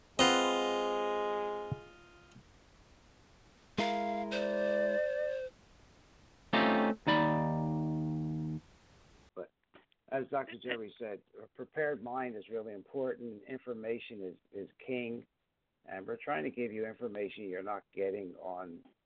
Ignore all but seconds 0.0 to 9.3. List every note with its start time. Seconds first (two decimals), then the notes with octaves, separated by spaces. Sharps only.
0.19 G#3 C4 F4 B4 D#5 F#5
3.79 G#3 E4 A#4 F5
4.31 C5 D5
6.53 A3 C4 C#4 D#4 F4 G4
7.07 D#2 D#4 D5 B5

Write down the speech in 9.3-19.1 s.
But as Dr. Jerry said, a prepared mind is really important. Information is is king, and we're trying to give you information you're not getting on